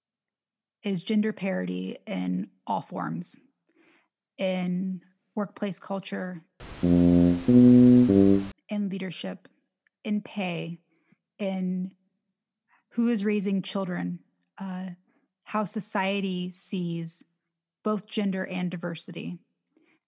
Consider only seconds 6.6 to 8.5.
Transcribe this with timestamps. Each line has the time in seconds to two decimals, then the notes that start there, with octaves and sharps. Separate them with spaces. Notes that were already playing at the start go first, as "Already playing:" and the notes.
6.83 F2
7.48 B2
8.08 G2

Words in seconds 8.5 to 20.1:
in leadership, in pay, in who is raising children, uh, how society sees both gender and diversity.